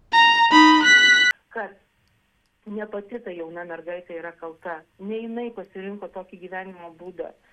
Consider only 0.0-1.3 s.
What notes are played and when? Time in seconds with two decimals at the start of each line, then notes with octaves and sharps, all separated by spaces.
0.13 A#5
0.51 D#4 B5
0.83 F#6 B6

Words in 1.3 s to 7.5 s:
kad ne pati ta jauna mergaitė yra kalta, ne jinai pasirinko tokį gyvenimo būdą,